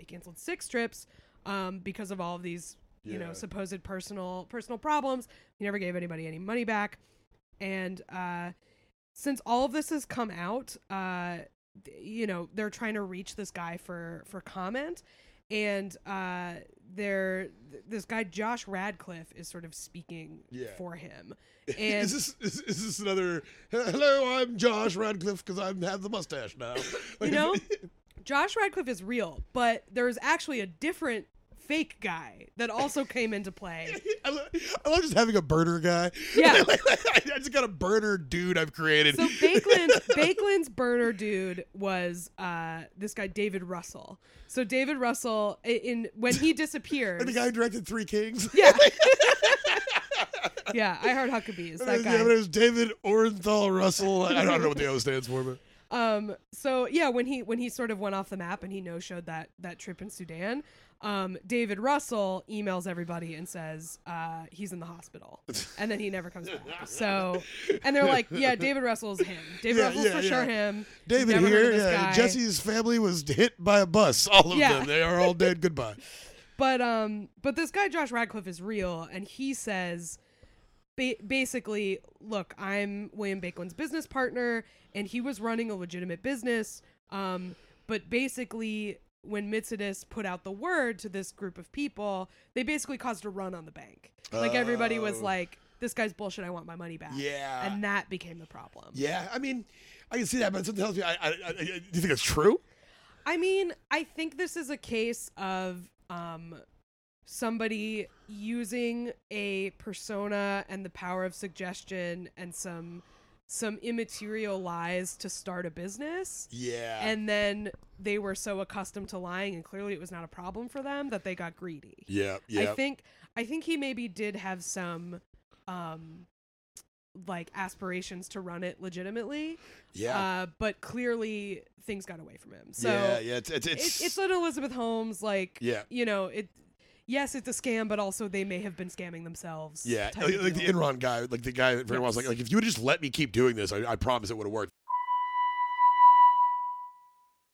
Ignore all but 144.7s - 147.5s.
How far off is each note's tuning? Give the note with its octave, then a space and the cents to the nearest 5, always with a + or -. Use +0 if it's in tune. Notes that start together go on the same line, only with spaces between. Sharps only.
B5 +0